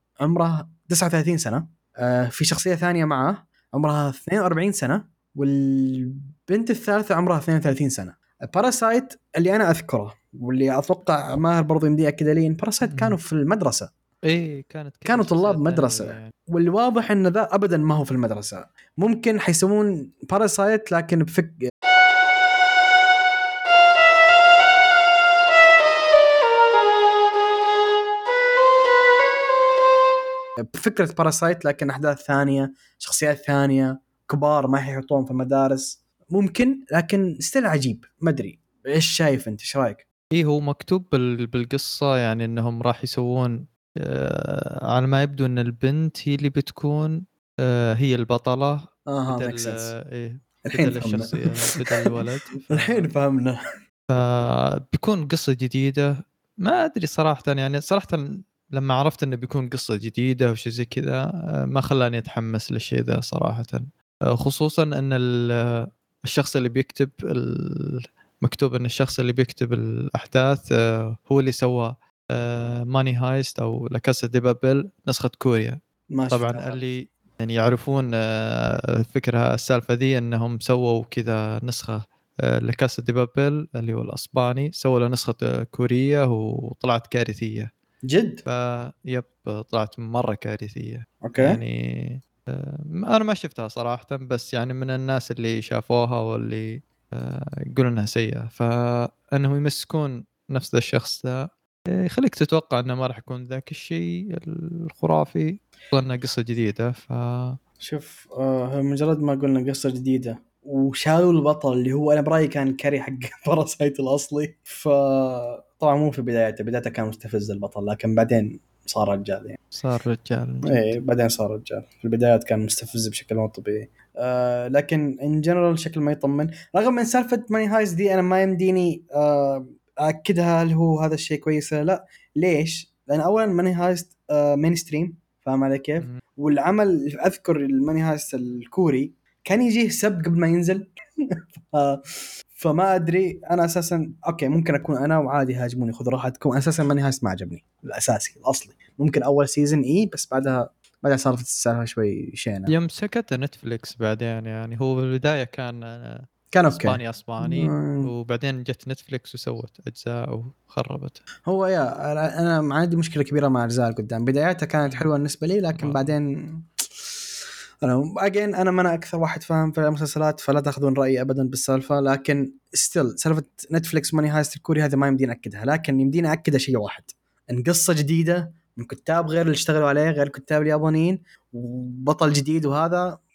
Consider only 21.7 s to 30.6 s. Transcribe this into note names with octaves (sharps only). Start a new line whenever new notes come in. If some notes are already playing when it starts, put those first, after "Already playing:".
F#5
F#5
F5
E5
F5
F#5
F5
E5
D#5
D5
A#4
G#4
G#4
G#4
B4
C5
B4
C#5
C5
C5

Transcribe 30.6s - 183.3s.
بفكرة Parasyte لكن أحداث ثانية شخصيات ثانية كبار ما حيحطوهم في المدارس ممكن لكن still عجيب ما أدري إيش شايف أنت إيش رأيك؟ إيه هو مكتوب بال- بالقصة يعني إنهم راح يسوون آه على ما يبدو إن البنت هي اللي بتكون آه هي البطلة أها بدل آه إيه الحين بدل فهمنا. الشخصية بدل الولد. ف- الحين فهمنا. فبيكون قصة جديدة. ما أدري صراحة يعني صراحة لما عرفت إنه بيكون قصة جديدة وشي زي كذا آه، ما خلاني أتحمس للشيء ذا صراحة. آه، خصوصا إن ال- الشخص اللي بيكتب مكتوب إن الشخص اللي بيكتب الأحداث هو اللي سوى Money Heist أو La Casa de Papel نسخة كوريا. ما طبعا. اللي يعني يعرفون آه، الفكرة السالفة ذي أنهم سووا كذا نسخة آه، La Casa de Papel اللي هو الأسباني سووا له نسخة آه، كورية وطلعت كارثية. جد؟ ف yep طلعت مرة كارثية. أوكي. يعني آه، أنا ما شفتها صراحة بس يعني من الناس اللي شافوها واللي يقولون إنها سيئة. فانهم يمسكون نفس الشخص ذا يخليك تتوقع إنه ما راح يكون ذاك الشيء الخرافي. وانها قصة جديدة ف شوف آه مجرد ما قلنا قصة جديدة وشالوا البطل اللي هو أنا برأيي كان carry حق Parasyte الأصلي. ف طبعا مو في بدايته بدايته كان مستفز البطل لكن بعدين صار رجال يعني. صار رجال. إيه بعدين صار رجال. في البدايات كان مستفز بشكل مو طبيعي. آه لكن in general شكل ما يطمن. رغم من سالفة Money Heist ذي أنا ما يمديني آه اكدها هل هو هذا الشيء كويس ولا لا ليش؟ لأن اولا Money Heist mainstream فاهم علي كيف؟ والعمل أذكر ال Money Heist الكوري كان يجيه سب قبل ما ينزل. فما أدري أنا أساسا أوكي ممكن أكون أنا وعادي هاجموني خذ راحتكم أساسا Money Heist ما عجبني الأساسي الأصلي ممكن أول season إي بس بعدها بعدها صارت السالفه شوي شينة يوم سكت نتفليكس بعدين يعني هو بالبدايه كان آه، كان أوكي. إسباني أسباني. مم. وبعدين جت نتفليكس وسوت أجزاء وخربت. هو يا أنا عندي مشكلة كبيرة مع اجزاء قدام بداياتها كانت حلوة بالنسبة لي لكن آه. بعدين أنا again أنا ما أنا أكثر واحد فاهم في المسلسلات فلا تأخذون رأيي ابدا بالسالفة. لكن still سالفة نتفلكس Money Heist الكوري هذا ما يمديني أكدها. لكن يمديني اكدها شيء واحد. إن قصة جديدة من كتاب غير اللي اشتغلوا عليه غير الكتاب اليابانيين وبطل جديد وهذا